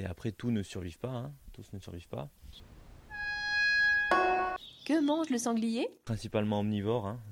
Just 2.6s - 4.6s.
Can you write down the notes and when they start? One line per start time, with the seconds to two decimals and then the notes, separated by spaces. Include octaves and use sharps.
3.11 G#5
4.11 F#4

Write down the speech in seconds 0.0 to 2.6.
Après, tous ne survivent pas, hein. tous ne survivent pas.